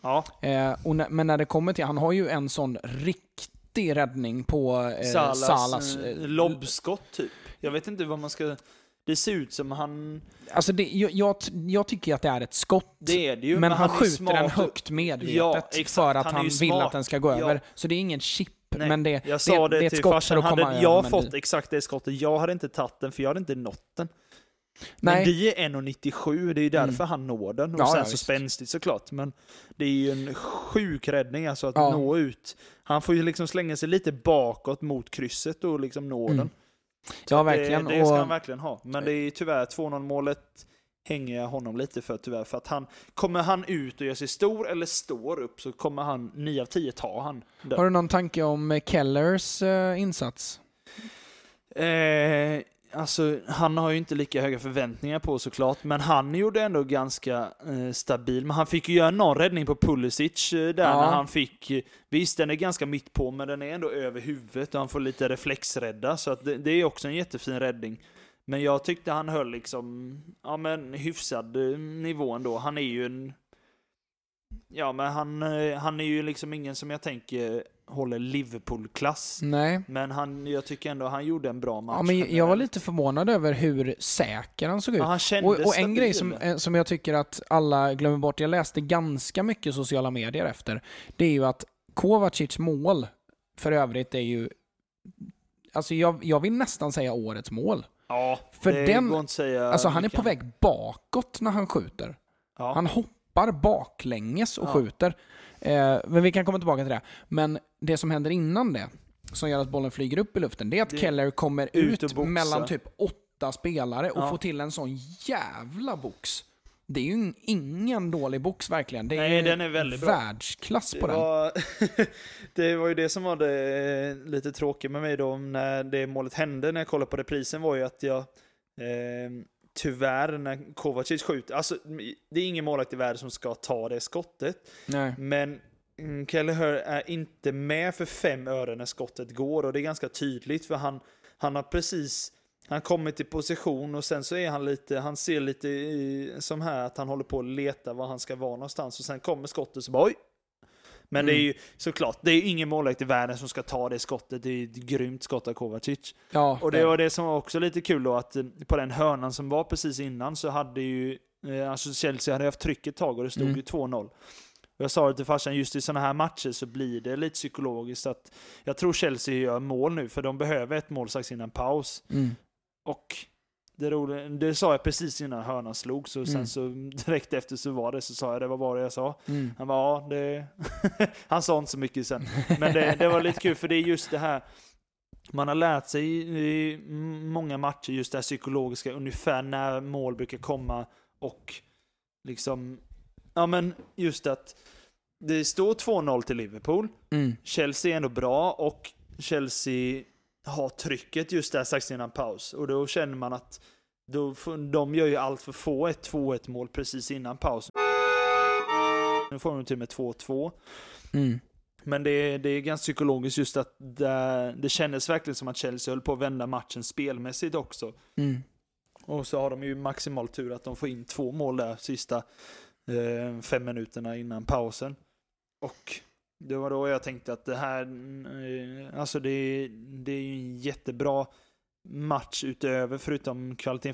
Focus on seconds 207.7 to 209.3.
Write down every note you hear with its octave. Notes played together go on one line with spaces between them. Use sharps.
G#4 B4 F#5 A5 C#6 D#6
D#3 A4 A#5 D6